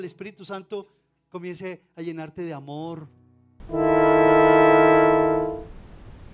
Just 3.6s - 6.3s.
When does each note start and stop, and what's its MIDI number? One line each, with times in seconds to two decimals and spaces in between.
3.72 5.66 51
3.72 5.66 64
3.72 5.66 65
3.72 5.66 69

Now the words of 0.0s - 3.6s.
el Espíritu Santo comience a llenarte de amor,